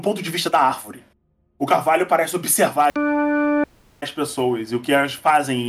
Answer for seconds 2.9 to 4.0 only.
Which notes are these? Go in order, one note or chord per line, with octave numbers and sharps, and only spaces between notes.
D4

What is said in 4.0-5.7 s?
as pessoas e o que elas fazem